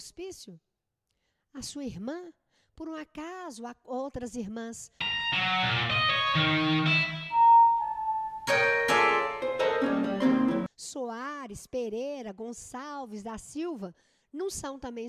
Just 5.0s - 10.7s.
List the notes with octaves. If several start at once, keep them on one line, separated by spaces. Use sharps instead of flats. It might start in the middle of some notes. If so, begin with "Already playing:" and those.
A#5
F#3
A#2
D#5
C#5
D#3
E4
A#5
A5
A#4 C#5 D#5 G5
F4 G#4 A4 D5 E5
C5
A4 A#4 C5 D#5 F#5 A5
G3 A#3 C#4
G3
D#2 A#3 C4 C6
F#3 E4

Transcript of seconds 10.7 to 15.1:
Soares, Pereira, Gonçalves, da Silva, não são também